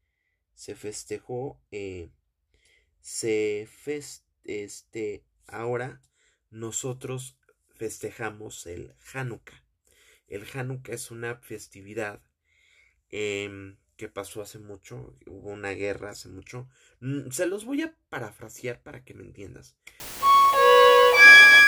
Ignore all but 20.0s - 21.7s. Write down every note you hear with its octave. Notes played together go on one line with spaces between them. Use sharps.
C#6
B4 C#5
D6 G#6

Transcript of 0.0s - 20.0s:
Se festejó. Eh, se fest, este. Ahora nosotros festejamos el Hanukkah. El Hanukkah es una festividad em, que pasó hace mucho, hubo una guerra hace mucho. Mm, se los voy a parafrasear para que me entiendas.